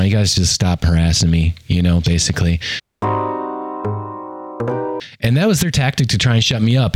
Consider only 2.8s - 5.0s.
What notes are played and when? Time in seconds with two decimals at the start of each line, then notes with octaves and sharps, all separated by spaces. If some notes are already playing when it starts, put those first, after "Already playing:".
3.02 G#2 G3 C4 D#4 F#4
3.85 G#2
4.60 A#2
4.68 B2 D#4 G4 B4